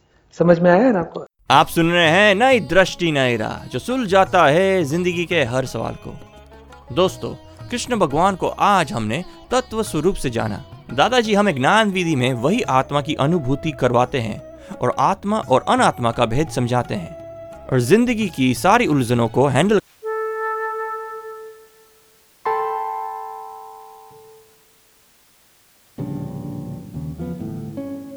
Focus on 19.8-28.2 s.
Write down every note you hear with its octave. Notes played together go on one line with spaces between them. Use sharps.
A4
A4 G5 A5 B5 C6
D1 A#1 G2 C#3
D#2 C#3
E2 F3 B3
G1 A2
C#4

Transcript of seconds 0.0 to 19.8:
समझ में आया ना आपको? आप सुन रहे हैं नई दृष्टि, नई राह, जो सुल जाता है ज़िंदगी के हर सवाल को। दोस्तों, कृष्ण भगवान को आज हमने तत्व स्वरूप से जाना। दादाजी हमें ज्ञान विधि में वही आत्मा की अनुभूति करवाते हैं और आत्मा और अनात्मा का भेद समझाते हैं और ज़िंदगी की सारी उलझनों को हैंडल